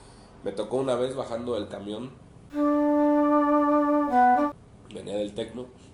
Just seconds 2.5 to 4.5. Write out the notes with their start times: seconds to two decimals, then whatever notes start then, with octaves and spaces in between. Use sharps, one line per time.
2.51 D4
4.09 B3
4.36 D4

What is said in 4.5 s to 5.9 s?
venía del Tecno.